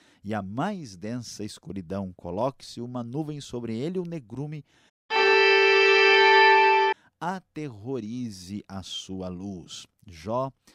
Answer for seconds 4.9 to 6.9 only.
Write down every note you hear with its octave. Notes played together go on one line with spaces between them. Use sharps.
G4 A4